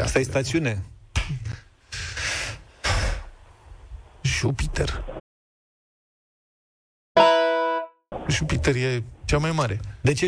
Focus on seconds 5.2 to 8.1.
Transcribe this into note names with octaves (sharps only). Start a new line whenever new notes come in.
E4 B4 E5 A#5